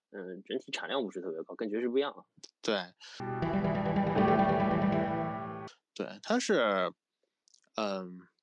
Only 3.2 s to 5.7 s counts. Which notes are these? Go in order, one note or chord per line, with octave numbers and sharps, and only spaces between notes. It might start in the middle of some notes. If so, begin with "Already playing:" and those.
Already playing: B2 G3 E4
E3
G3
E3
G3
E3
G3
E3
A2 G3 A3 G4
E3
G3
E3
G3
E3
G3
E3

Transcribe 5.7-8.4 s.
对，他是，嗯，